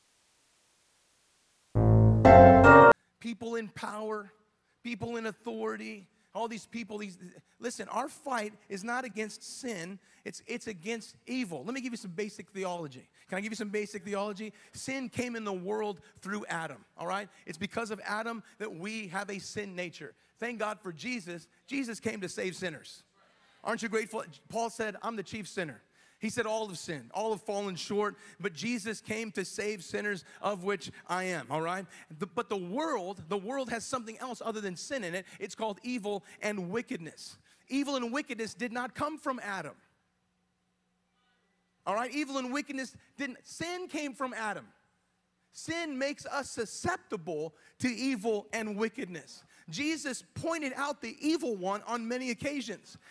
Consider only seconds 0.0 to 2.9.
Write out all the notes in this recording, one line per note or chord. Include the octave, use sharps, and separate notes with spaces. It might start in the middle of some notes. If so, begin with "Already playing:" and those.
A1
F#1 C4 A4 C5 E5 F5
C#3 F#4 A#4 C5 D5